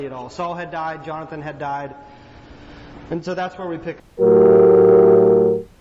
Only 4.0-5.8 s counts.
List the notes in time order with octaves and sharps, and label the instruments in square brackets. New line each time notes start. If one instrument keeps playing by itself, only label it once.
[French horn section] A2 F#3 A3 G4 A#4